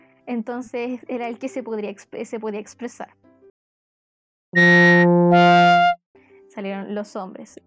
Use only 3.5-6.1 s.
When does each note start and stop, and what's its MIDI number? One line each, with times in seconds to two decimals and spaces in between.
4.56 5.87 53
4.56 5.02 94
5.31 5.90 77